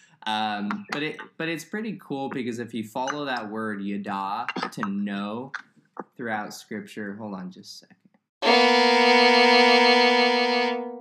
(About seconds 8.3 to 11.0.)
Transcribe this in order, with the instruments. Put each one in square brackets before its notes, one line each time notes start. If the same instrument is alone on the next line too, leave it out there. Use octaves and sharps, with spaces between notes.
[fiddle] A#3 B3